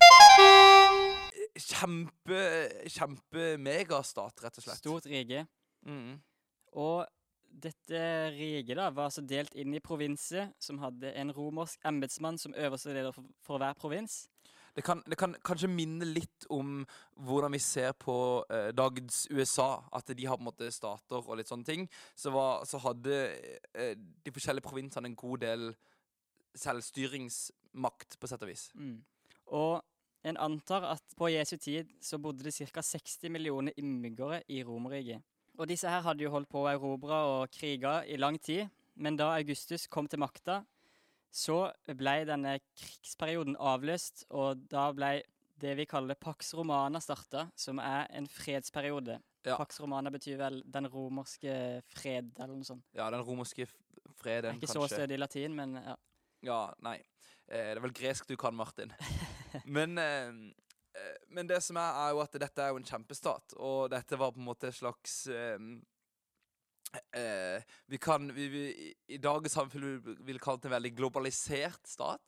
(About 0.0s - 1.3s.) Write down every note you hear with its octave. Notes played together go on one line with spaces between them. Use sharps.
F5
C6
G#5
G5
G4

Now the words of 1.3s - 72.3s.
kjempe, kjempe-megastat, rett og slett. Stort rike. Mm. Og dette riket da var altså delt inn i provinser, som hadde en romersk embetsmann som øverste leder for, for hver provins. Det, kan, det kan kanskje minne litt om hvordan vi ser på eh, dagens USA. At de har på en måte stater og litt sånne ting. Så, var, så hadde eh, de forskjellige provinsene en god del selvstyringsmakt, på sett og vis. Mm. Og en antar at på Jesu tid så bodde det ca. 60 millioner innbyggere i Romerriket. Og disse her hadde jo holdt på å erobre og krige i lang tid. Men da Augustus kom til makta, så ble denne krigsperioden avløst, og da ble det vi kaller Pax Romana starta, som er en fredsperiode. Ja. Pax Romana betyr vel den romerske fred, eller noe sånt. Ja, den romerske freden, kanskje. ikke så stødig i latin, men ja. Ja, nei. Eh, det er vel gresk du kan, Martin. Men, eh, men det som er, er jo at dette er jo en kjempestat, og dette var på en måte et slags um, uh, Vi kan vi, vi, I dagens samfunn vil vi kalle det en veldig globalisert stat,